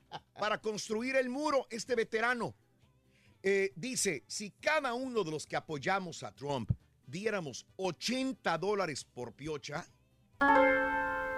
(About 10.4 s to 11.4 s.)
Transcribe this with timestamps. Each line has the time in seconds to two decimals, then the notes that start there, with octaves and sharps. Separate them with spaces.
10.41 C#4
10.48 A4
10.55 C5